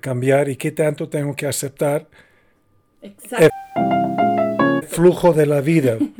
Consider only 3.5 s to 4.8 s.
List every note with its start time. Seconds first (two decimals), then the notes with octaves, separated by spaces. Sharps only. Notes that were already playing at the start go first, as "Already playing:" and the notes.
Already playing: G5
3.76 F2 C3 E3 G3 F5
3.91 F5
4.04 F5
4.18 A#2 G#3 C#4 F5
4.38 E5
4.58 C#3 F3 A#3 C#4 C#5